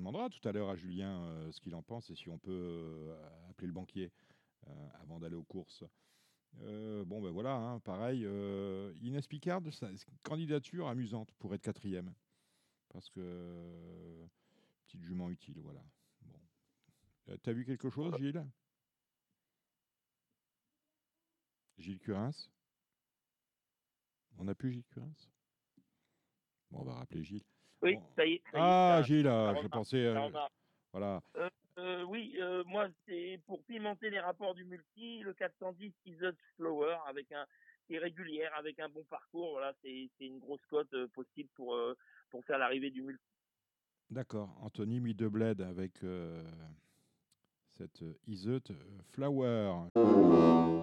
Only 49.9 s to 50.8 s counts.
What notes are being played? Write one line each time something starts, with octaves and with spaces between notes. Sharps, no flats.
A#2
G#2
G2
F2
E2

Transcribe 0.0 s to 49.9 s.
demandera tout à l'heure à Julien ce qu'il en pense et si on peut appeler le banquier avant d'aller aux courses. bon, ben voilà, hein, pareil. Inès Picard, candidature amusante pour être quatrième. Parce que Petite jument utile, voilà. Bon. Euh, T'as vu quelque chose, Gilles? Gilles Curins On a plus Gilles Curins? Bon, on va rappeler Gilles. Oui, ça y est. ah, Gilles, je pensais. Euh, voilà. Euh, oui, moi, c'est pour pimenter les rapports du multi, le 410 Is Flower avec un irrégulière, avec un bon parcours. Voilà, c'est une grosse cote possible pour, pour faire l'arrivée du multi. D'accord. Anthony Midebled avec euh, cette euh, Iseut euh, Flower.